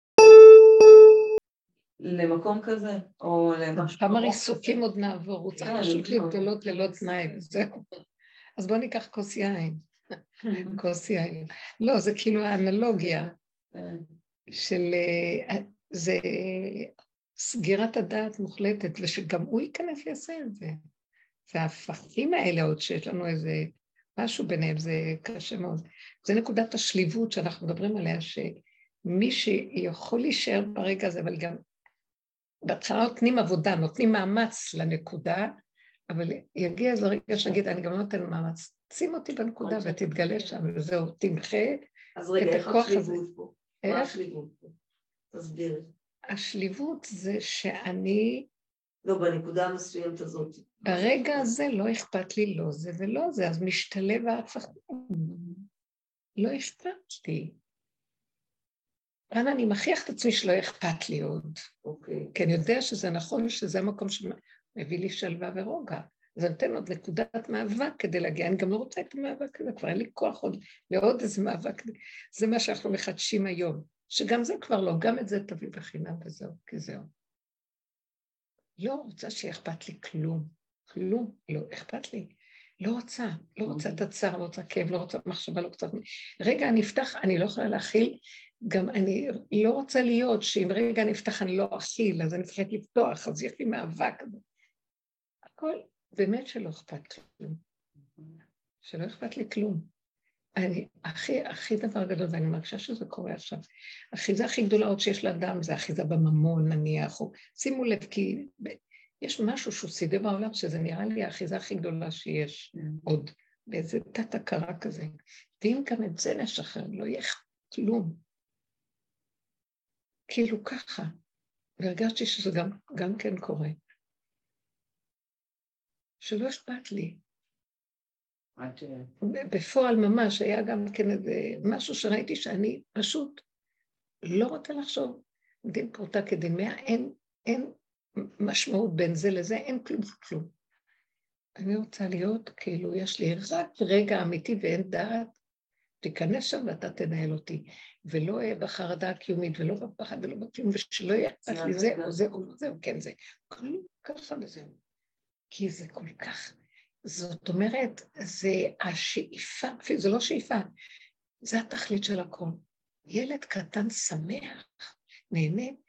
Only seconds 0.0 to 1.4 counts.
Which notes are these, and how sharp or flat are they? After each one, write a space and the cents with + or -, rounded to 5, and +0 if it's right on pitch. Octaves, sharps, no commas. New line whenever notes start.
A4 -5
A4 -25